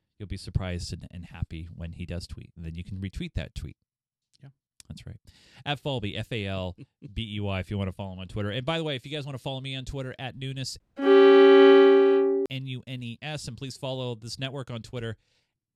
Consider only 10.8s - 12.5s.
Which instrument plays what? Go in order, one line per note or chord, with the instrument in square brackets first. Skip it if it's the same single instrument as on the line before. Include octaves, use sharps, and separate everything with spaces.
[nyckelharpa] C#4 G4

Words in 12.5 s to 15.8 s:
N U N E S, and please follow this network on Twitter